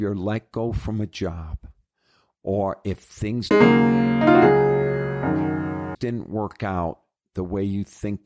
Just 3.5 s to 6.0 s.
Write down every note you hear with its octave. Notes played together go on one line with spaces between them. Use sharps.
G#3
D#2 C#3 F#3 A#3
D#4
F4
F#4
C#2 C#3 F#3 G#4
F#2 D#3 F#3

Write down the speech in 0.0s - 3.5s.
you're let go from a job or if things